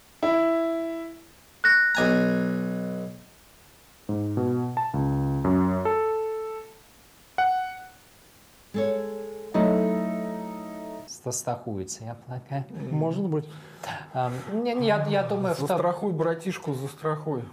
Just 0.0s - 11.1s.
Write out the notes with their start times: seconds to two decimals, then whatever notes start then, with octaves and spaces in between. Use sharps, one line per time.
0.23 E4
1.64 F#6 A#6
1.95 B1 G#5 A#5
4.09 G#2
4.37 B2
4.77 A5
4.94 C#2
5.44 F#2
5.85 A4
7.38 F#5
8.74 G#3 A4 C#5
9.54 F#3 A3 D#4 E4 A4